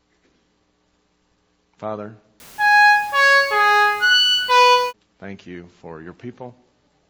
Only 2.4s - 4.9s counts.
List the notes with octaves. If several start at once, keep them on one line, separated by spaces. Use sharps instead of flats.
G#5
C#5
G#4
F#6
B4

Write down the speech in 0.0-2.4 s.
Father,